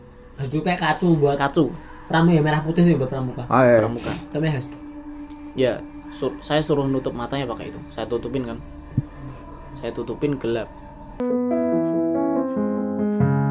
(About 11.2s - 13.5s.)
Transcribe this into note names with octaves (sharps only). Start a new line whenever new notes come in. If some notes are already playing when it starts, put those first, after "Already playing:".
Already playing: B3
B3
E4
E3
E3
C#4
C4
G#3
C4
G#3
C#3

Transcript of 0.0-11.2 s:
Hasdu kayak kacu buat kacu pramu ya merah putih sih buat pramuka. Ah ya. pramuka. Tapi hasdu. Ya, sur- saya suruh nutup matanya pakai itu. Saya tutupin kan. Saya tutupin gelap.